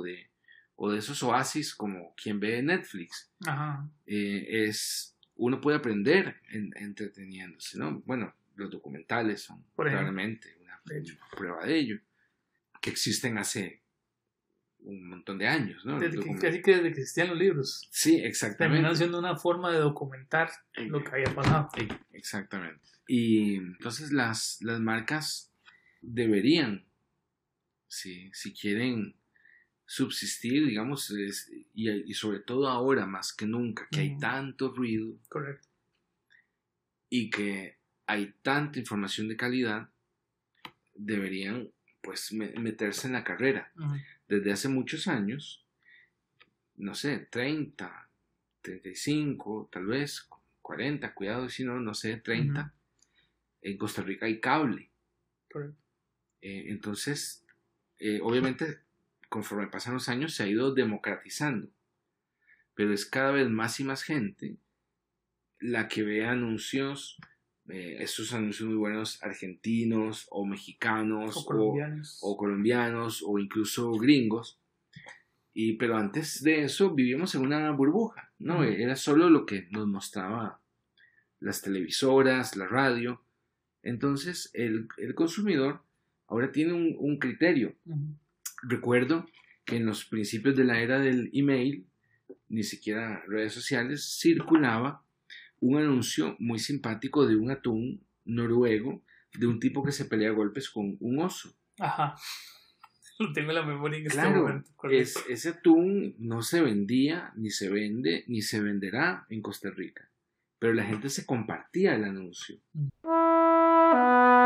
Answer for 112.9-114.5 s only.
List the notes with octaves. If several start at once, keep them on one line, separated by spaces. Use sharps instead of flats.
E4
B3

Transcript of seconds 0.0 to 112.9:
de, o de esos oasis como quien ve Netflix. Eh, es, uno puede aprender en, entreteniéndose, ¿no? Bueno, los documentales son probablemente una prueba de ello, que existen hace un montón de años, ¿no? Desde que, casi que desde que existían los libros. Sí, exactamente. Terminaron siendo una forma de documentar lo que había pasado. Exactamente. Y entonces las, las marcas deberían, si, si quieren subsistir, digamos, y, y, sobre todo ahora más que nunca, que hay tanto ruido. Correcto. Y que hay tanta información de calidad, deberían pues meterse en la carrera. Desde hace muchos años, no sé, 30, 35, tal vez 40, cuidado si no, no sé, 30, en Costa Rica hay cable. Eh, entonces, eh, obviamente, conforme pasan los años, se ha ido democratizando, pero es cada vez más y más gente la que ve anuncios eh, estos anuncios muy buenos argentinos o mexicanos o colombianos o, colombianos, o incluso gringos. Y, pero antes de eso vivíamos en una burbuja, ¿no? Era solo lo que nos mostraba las televisoras, la radio. Entonces el, el consumidor ahora tiene un, un criterio. Recuerdo que en los principios de la era del email, ni siquiera redes sociales, circulaba un anuncio muy simpático de un atún noruego de un tipo que se pelea a golpes con un oso. Ajá. Tengo la memoria en este momento. Es, ese atún no se vendía, ni se vende, ni se venderá en Costa Rica. Pero la gente se compartía el anuncio,